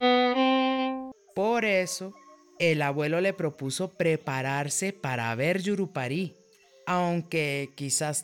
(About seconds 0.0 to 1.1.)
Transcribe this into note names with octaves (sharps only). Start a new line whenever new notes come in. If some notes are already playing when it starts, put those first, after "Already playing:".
Already playing: B3
C4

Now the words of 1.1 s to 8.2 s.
Por eso, el abuelo le propuso prepararse para ver Yurupari, aunque quizás